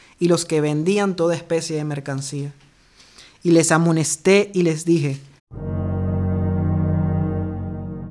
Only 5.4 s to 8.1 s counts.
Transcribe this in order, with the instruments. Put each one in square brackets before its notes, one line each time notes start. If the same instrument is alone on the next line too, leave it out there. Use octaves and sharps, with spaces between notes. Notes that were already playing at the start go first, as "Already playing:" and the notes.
[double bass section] F#1 D#3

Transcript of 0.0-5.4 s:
y los que vendían toda especie de mercancía. Y les amonesté y les dije,